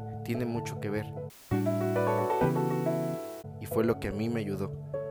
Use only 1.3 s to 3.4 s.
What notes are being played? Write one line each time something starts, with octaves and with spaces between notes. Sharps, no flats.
A2 G3 D4 F#4
E4
F#4
B4 D5
A4 C#5
F#4 A4
F#4 A4
C#3 E3 B3 G4 B4
F#4 A4
F#4
E4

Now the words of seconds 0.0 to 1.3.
tiene mucho que ver.